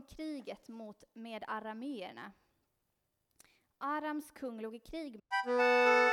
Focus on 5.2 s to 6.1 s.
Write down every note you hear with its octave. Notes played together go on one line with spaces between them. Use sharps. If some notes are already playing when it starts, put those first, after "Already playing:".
G5 B5
B3
F#5 A5
A4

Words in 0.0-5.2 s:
kriget mot, med arameerna. Arams kung låg i krig